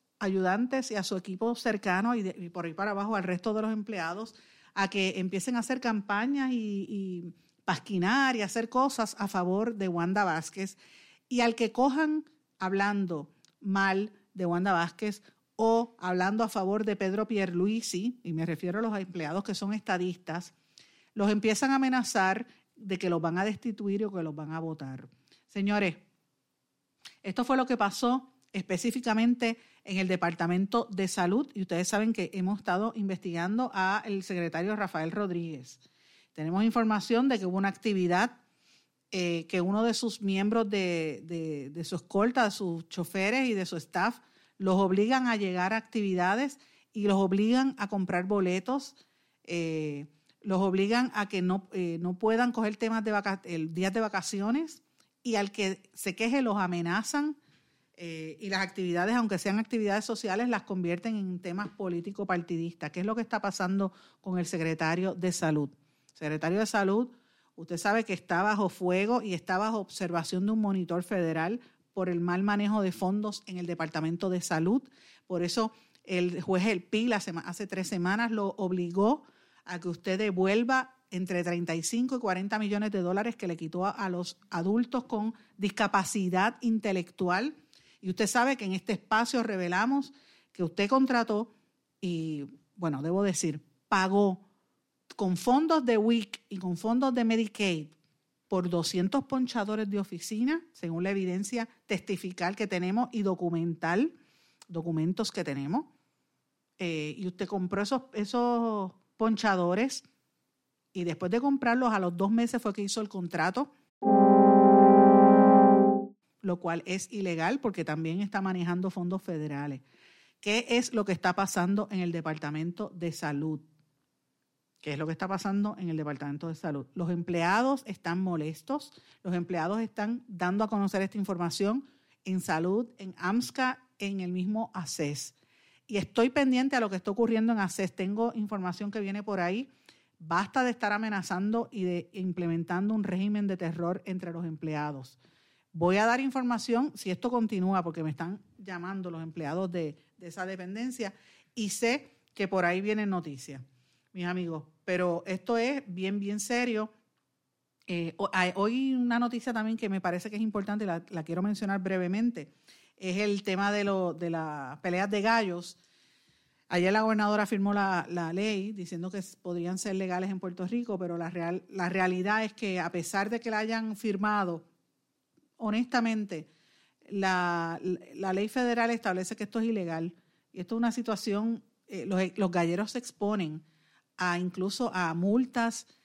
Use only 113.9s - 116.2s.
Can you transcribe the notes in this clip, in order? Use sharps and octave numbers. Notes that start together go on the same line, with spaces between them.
G3 G#3 C4 G4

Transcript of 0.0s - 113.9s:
ayudantes y a su equipo cercano y, por ahí para abajo al resto de los empleados a que empiecen a hacer campañas y, pasquinar y hacer cosas a favor de Wanda Vázquez. Y al que cojan hablando mal de Wanda Vázquez o hablando a favor de Pedro Pierluisi, y me refiero a los empleados que son estadistas, los empiezan a amenazar de que los van a destituir o que los van a votar. Señores, esto fue lo que pasó específicamente en el Departamento de Salud y ustedes saben que hemos estado investigando al secretario Rafael Rodríguez. Tenemos información de que hubo una actividad eh, que uno de sus miembros de, su escolta, de sus choferes y de su staff, los obligan a llegar a actividades y los obligan a comprar boletos, eh, los obligan a que no, eh, no puedan coger temas de días de vacaciones y al que se queje los amenazan eh, y las actividades, aunque sean actividades sociales, las convierten en temas político-partidistas. ¿Qué es lo que está pasando con el secretario de Salud? secretario de Salud, usted sabe que está bajo fuego y está bajo observación de un monitor federal por el mal manejo de fondos en el Departamento de Salud. Por eso el juez El Pil hace tres semanas lo obligó a que usted devuelva entre 35 y 40 millones de dólares que le quitó a los adultos con discapacidad intelectual y usted sabe que en este espacio revelamos que usted contrató y, bueno, debo decir, pagó con fondos de WIC y con fondos de Medicaid por 200 ponchadores de oficina, según la evidencia testifical que tenemos y documental, documentos que tenemos. Eh, y usted compró esos, esos ponchadores y después de comprarlos a los dos meses fue que hizo el contrato,